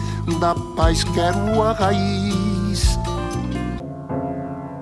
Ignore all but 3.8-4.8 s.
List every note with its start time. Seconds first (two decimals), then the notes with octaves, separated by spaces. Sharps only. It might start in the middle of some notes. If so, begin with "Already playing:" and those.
Already playing: G1 F2 C#3
4.09 G1 F2 C#3